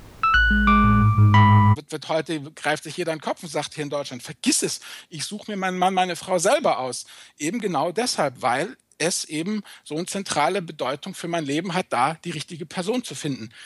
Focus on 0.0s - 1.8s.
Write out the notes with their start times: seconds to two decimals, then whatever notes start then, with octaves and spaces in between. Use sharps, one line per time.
0.23 E6
0.34 A1 F#6
0.51 G#3
0.67 G#3 D6
0.84 A2
1.01 G#2
1.18 G#2
1.34 G#3 B5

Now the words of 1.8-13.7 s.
Wird, wird heute, greift sich jeder in den Kopf und sagt hier in Deutschland, vergiss es. Ich suche mir meinen Mann, meine Frau selber aus. Eben genau deshalb, weil es eben so eine zentrale Bedeutung für mein Leben hat, da die richtige Person zu finden.